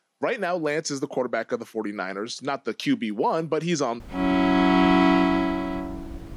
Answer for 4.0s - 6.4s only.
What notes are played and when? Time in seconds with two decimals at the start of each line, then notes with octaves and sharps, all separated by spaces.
4.13 F#3 C#4 E4